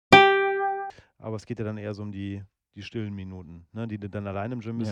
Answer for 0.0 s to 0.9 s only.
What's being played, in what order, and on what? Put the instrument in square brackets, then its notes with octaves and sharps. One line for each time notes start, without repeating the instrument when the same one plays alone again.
[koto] G4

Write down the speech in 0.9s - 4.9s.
Aber es geht ja dann eher so um die die stillen Minuten, ne, die du dann allein im Gym bist.